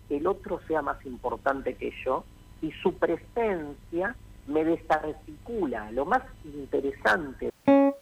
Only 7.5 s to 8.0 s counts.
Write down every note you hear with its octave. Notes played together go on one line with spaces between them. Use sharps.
C#4